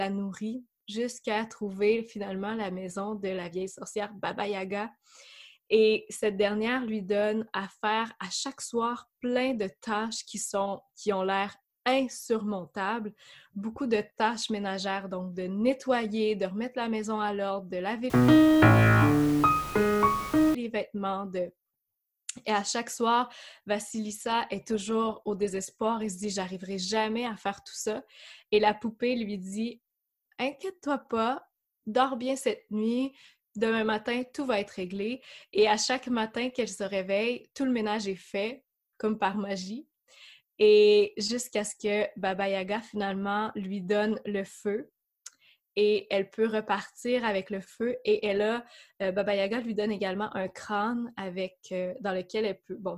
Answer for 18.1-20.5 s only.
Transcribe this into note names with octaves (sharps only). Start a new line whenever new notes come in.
B2
D#4
A1
D3
D#6
G#3
C#6
D#4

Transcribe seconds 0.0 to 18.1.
la nourrit jusqu'à trouver finalement la maison de la vieille sorcière Baba Yaga. Et cette dernière lui donne à faire à chaque soir plein de tâches qui sont qui ont l'air insurmontables, beaucoup de tâches ménagères, donc de nettoyer, de remettre la maison à l'ordre, de laver